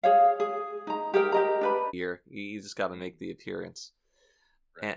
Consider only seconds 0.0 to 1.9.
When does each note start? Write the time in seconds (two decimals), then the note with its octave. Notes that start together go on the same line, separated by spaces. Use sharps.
0.03 G#4 C#5 F5
0.40 G#4
0.87 D#4 A#5
1.14 G4 G#4 A#4 G5
1.32 G4 D#5 A#5
1.61 D4 B4 B5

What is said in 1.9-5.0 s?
year. You just got to make the appearance. Right.